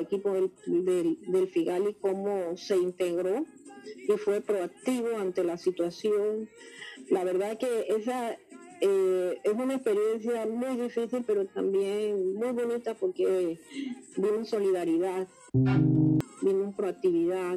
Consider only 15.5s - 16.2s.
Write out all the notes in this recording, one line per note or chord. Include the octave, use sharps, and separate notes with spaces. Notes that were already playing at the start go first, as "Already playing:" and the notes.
C3
D#3
D#3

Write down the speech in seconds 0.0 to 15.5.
equipo del, del, Figali, cómo se integró y fue proactivo ante la situación. La verdad que esa eh, es una experiencia muy difícil, pero también muy bonita porque vimos solidaridad,